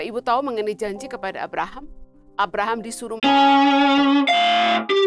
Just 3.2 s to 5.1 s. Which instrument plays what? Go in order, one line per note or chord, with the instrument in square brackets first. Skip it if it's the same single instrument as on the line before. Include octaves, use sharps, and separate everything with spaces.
[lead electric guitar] C#4 [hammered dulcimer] G#4 A5 B5
[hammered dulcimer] D6
[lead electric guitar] A2 F5
G4